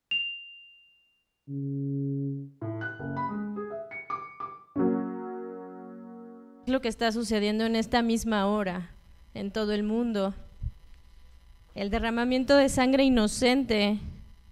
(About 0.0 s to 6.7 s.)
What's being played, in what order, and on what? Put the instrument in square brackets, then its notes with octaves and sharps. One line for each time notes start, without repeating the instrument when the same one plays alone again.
[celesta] F7
[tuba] C#3
[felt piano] A2
F#6
F#1
B5
G#3
G#4
E5
C#7
D6
D6
[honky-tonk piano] F#3 A#3 C#4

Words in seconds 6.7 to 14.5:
lo que está sucediendo en esta misma hora en todo el mundo. El derramamiento de sangre inocente